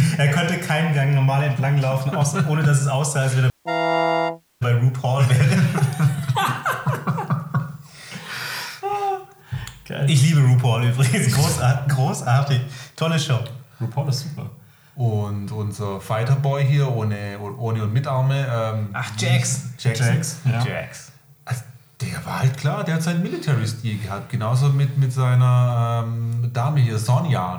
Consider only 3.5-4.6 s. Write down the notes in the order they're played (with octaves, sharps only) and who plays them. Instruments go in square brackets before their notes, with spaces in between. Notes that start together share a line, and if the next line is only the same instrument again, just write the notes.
[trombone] E3 [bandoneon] F5 A#5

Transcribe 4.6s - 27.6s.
bei RuPaul wäre. Geil. Ich liebe RuPaul übrigens. Großartig. großartig. Tolle Show. RuPaul ist super. Und unser Fighterboy hier ohne, ohne und mit Arme. Ähm, Ach, Jax. Jackson. Jax, ja. Jax. Also, der war halt klar, der hat seinen Military-Stil gehabt. Genauso mit, mit seiner ähm, Dame hier, Sonja.